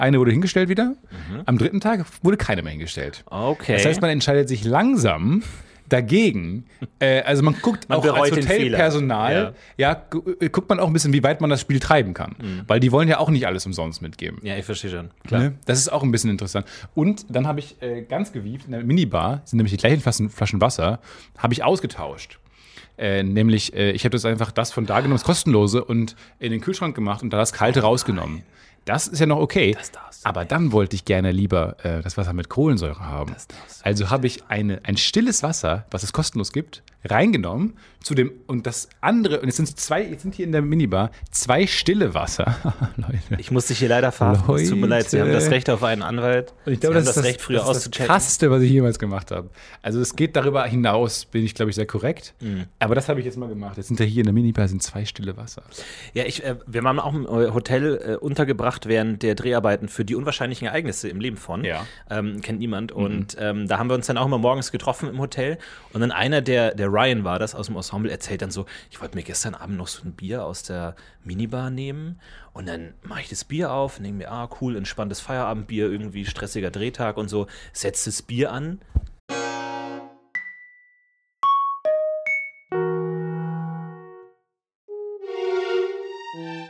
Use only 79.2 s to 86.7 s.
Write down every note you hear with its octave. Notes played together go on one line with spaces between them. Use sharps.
A#2 C#4
B6
C#6
D#5
C#7
E3 F#4 A#4
G#4
F#4 G4 A#4 F5
A#5
E3 G5 A5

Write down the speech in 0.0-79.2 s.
Eine wurde hingestellt wieder. Am dritten Tag wurde keine mehr hingestellt. Okay. Das heißt, man entscheidet sich langsam dagegen. Äh, also man guckt Man auch als Hotelpersonal, ja, gu- äh, guckt man auch ein bisschen, wie weit man das Spiel treiben kann. Weil die wollen ja auch nicht alles umsonst mitgeben. ja, ich verstehe schon. Klar. Ne? Das ist auch ein bisschen interessant. Und dann habe ich äh, ganz gewieft, in der Minibar, sind nämlich die gleichen Flaschen, Flaschen Wasser, habe ich ausgetauscht. Äh, nämlich, äh, ich habe das einfach das von da genommen, das kostenlose, und in den Kühlschrank gemacht und da das kalte rausgenommen. Das ist ja noch okay. darfst du aber dann wollte ich gerne lieber äh, das Wasser mit Kohlensäure haben. Also habe ich eine, ein stilles Wasser, was es kostenlos gibt, reingenommen zu dem und das andere und jetzt sind zwei, jetzt sind hier in der Minibar zwei stille Wasser, Leute. Ich muss dich hier leider verhaften. Es tut mir leid, Sie haben das Recht auf einen Anwalt. Und ich glaube, das, das ist Recht, früher das, ist das auszuchecken. Krasseste, was ich jemals gemacht habe. Also es geht darüber hinaus, bin ich, glaube ich, sehr korrekt. Mhm. Aber das habe ich jetzt mal gemacht. Jetzt sind ja hier in der Minibar sind zwei stille Wasser. Ja, ich, äh, wir waren auch im äh, Hotel äh, untergebracht während der Dreharbeiten für die unwahrscheinlichen Ereignisse im Leben von. Ja. Ähm, kennt niemand. Und ähm, da haben wir uns dann auch immer morgens getroffen im Hotel. Und dann einer, der, der Ryan war das aus dem Ensemble, erzählt dann so, ich wollte mir gestern Abend noch so ein Bier aus der Minibar nehmen. Und dann mache ich das Bier auf und denke mir, ah, cool, entspanntes Feierabendbier, irgendwie stressiger Drehtag und so. Setzt das Bier an.